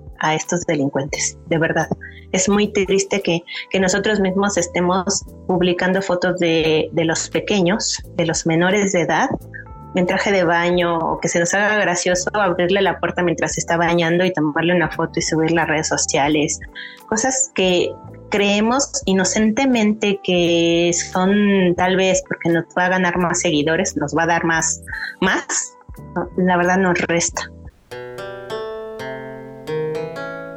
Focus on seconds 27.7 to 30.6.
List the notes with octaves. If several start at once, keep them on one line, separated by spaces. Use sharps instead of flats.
B2
G3
A3
C3
D#3
E3
C#4